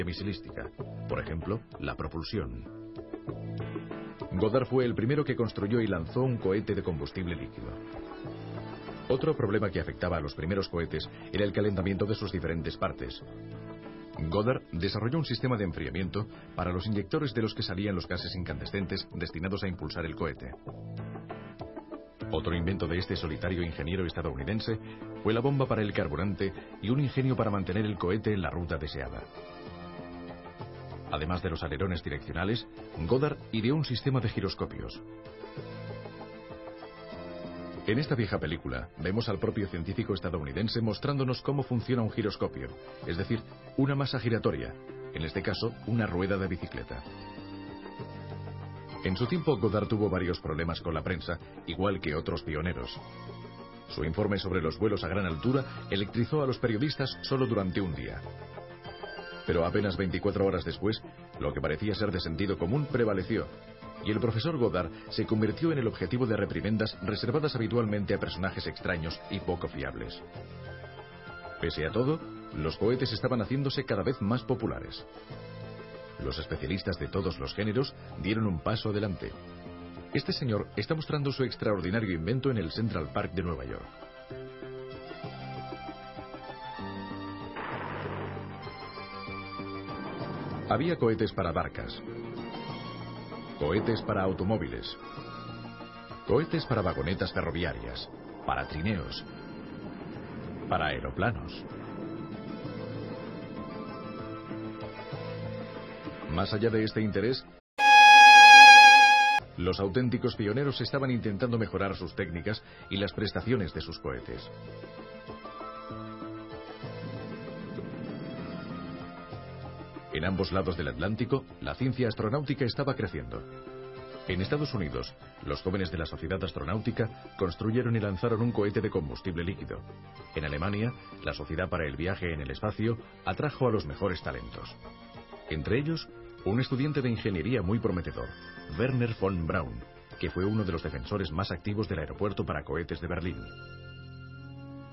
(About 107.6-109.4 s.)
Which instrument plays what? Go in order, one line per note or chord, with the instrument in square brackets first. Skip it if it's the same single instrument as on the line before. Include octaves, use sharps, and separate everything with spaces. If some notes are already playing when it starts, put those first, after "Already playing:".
[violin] G#5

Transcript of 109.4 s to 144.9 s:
los auténticos pioneros estaban intentando mejorar sus técnicas y las prestaciones de sus cohetes. En ambos lados del Atlántico, la ciencia astronáutica estaba creciendo. En Estados Unidos, los jóvenes de la Sociedad Astronáutica construyeron y lanzaron un cohete de combustible líquido. En Alemania, la Sociedad para el Viaje en el Espacio atrajo a los mejores talentos. Entre ellos, un estudiante de ingeniería muy prometedor, Werner von Braun, que fue uno de los defensores más activos del aeropuerto para cohetes de Berlín.